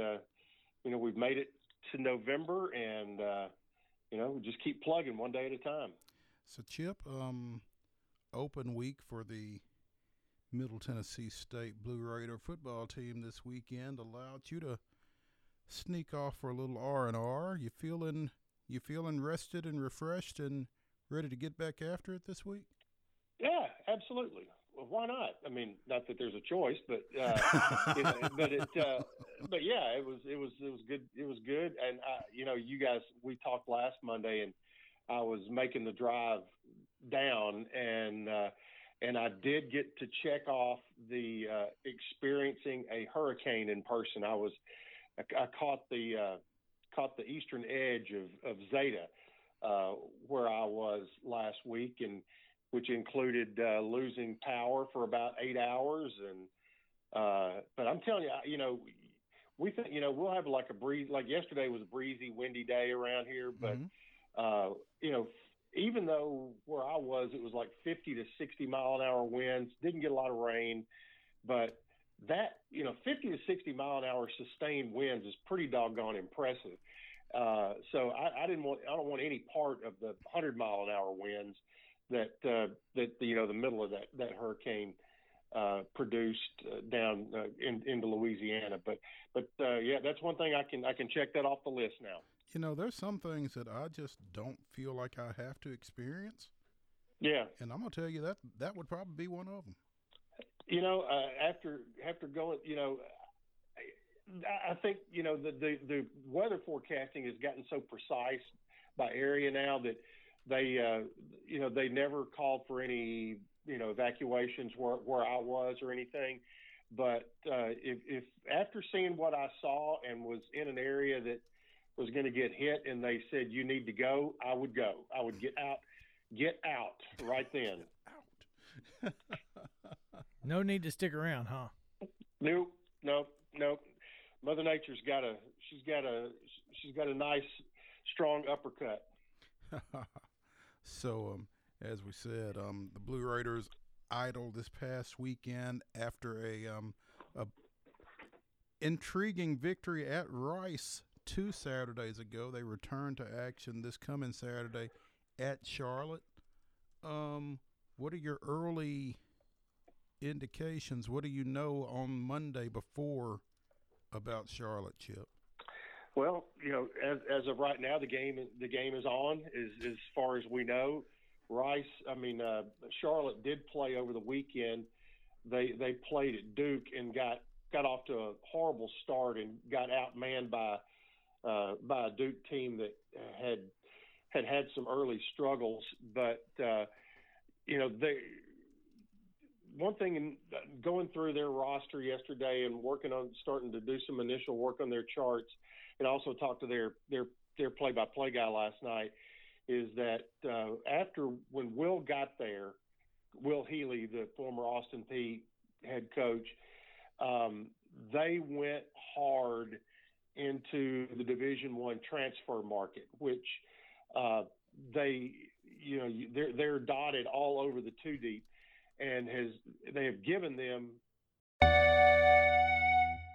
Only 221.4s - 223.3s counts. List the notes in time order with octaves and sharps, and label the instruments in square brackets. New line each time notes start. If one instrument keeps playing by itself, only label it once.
[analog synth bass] E2 [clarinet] D5 [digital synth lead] F#5